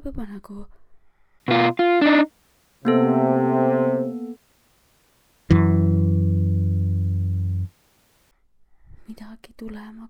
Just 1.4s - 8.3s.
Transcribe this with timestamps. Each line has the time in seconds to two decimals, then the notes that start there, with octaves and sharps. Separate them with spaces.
1.48 B2 F4
1.79 F4
2.01 D4 D#4
2.85 C3 A#3 B3 A4
5.50 F#2 E3